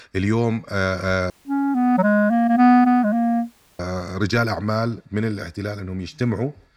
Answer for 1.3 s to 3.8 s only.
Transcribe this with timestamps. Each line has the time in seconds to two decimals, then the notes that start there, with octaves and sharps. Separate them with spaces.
1.48 C#4
1.75 B3
1.98 F#3
2.03 G#3
2.31 A#3
2.49 A#3
2.58 B3
2.86 B3
3.04 G#3
3.13 A#3